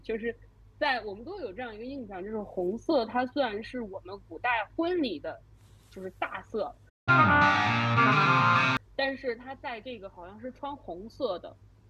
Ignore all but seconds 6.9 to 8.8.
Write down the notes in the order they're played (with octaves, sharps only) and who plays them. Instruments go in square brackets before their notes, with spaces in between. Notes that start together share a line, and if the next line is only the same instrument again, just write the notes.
[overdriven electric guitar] C3 [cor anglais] F4
[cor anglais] D#4
[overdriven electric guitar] F2 [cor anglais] D4
[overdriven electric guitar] G2
G#2
A#2
[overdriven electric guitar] C3 [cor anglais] A#3
[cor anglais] G#3
[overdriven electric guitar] D3 [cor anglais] G3
[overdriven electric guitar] C3 [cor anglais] F3
[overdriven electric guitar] A#2
C3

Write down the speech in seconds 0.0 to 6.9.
就是在我们都有这样一个印象，就是红色它虽然是我们古代婚礼的。就是大色，